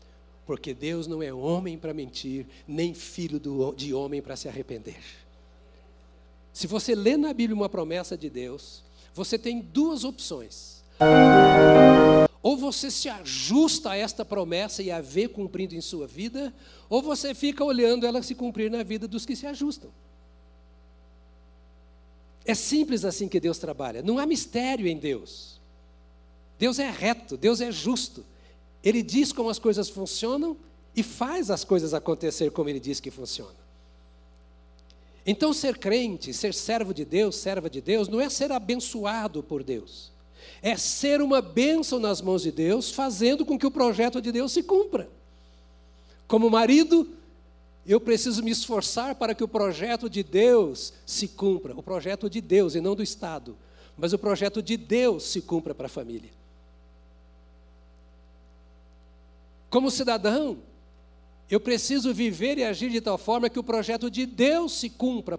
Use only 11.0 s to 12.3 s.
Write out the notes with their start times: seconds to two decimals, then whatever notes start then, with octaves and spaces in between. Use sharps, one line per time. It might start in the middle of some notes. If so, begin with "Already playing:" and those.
Already playing: D#3 F#5
11.11 C4
11.33 G3
11.54 D#3
11.75 C4 D#5
11.96 D#3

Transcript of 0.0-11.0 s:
Porque Deus não é homem para mentir, nem filho do, de homem para se arrepender. Se você lê na Bíblia uma promessa de Deus, você tem duas opções.